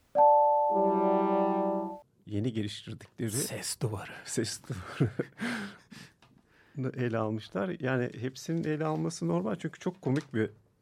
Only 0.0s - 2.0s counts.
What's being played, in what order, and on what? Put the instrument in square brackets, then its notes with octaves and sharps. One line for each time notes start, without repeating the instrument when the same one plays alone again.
[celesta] D5 F#5 A5
[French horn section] F#3 G3 E4